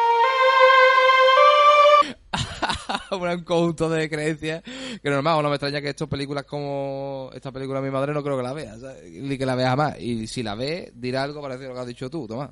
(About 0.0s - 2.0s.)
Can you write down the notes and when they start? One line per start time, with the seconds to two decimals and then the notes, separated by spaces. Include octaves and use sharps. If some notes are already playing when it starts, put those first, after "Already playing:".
Already playing: A#4
0.24 C5
0.99 C5
1.37 D5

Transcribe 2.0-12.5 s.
a un conjunto de creencias que normal, no me extraña que estas películas como esta película mi madre no creo que la vea, ¿sabes? ni que la vea jamás. Y si la ve, dirá algo parecido a lo que has dicho tú, Tomás.